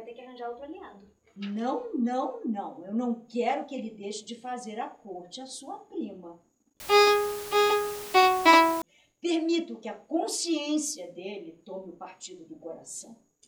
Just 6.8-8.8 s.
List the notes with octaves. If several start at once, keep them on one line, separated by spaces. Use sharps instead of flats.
G#4
G#4
F#4
E4